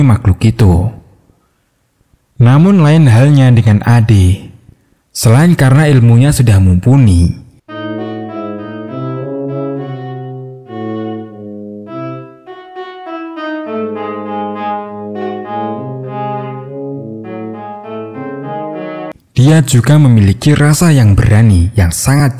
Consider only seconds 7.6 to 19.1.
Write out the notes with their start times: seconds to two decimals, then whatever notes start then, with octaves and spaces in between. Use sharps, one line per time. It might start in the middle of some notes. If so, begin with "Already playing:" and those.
7.69 A2 D#4
7.98 F#4
8.29 G#2 E4
8.58 A2 D#4
8.88 C3 E4
9.19 C#3
9.48 C#3 E4
9.78 C3 F#4
10.68 A2 F#4
11.27 G#2
11.87 C3 E4
12.47 F#4
12.76 F#4
13.06 E4
13.37 D#4
13.66 G#2 A3
13.95 G#3
14.26 G#3
14.55 G#3
14.85 G#2
15.15 F#4
15.45 A2 G#3
15.75 C3
16.05 C3 G#3
16.64 C#3
16.95 A2
17.24 A2 F#3
17.54 G#3
17.84 A2 A3
18.14 C#3 C4
18.43 D#3 G#3
18.73 F#3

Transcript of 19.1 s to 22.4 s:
dia juga memiliki rasa yang berani yang sangat